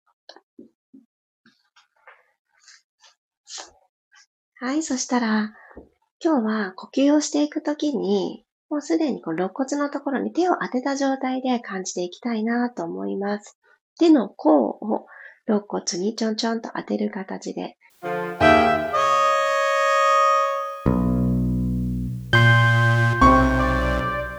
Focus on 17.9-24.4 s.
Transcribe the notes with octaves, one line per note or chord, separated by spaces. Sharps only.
D3 F3 F4
D#2 G#4 E5 F5 G5
C#5 D#5
B1
A#2 C6 G6
B1 C3 C4 C#6
D5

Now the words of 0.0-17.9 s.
はい、そしたら、今日は呼吸をしていくときに、もうすでにこの肋骨のところに手を当てた状態で感じていきたいなと思います。手の甲を肋骨にちょんちょんと当てる形で、